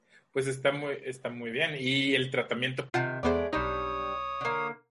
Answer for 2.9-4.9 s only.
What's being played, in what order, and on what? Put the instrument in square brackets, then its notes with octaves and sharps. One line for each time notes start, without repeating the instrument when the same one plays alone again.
[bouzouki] C3 D#3 [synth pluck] F4 F#5 A5
[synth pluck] E2 B3 C5 [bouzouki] G#3 A3 D5
[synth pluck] B1 D#4 [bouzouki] G3 D4 [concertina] C#5 D#6
[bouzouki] D3 A#3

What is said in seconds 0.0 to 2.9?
pues está muy, está muy bien. Y el tratamiento,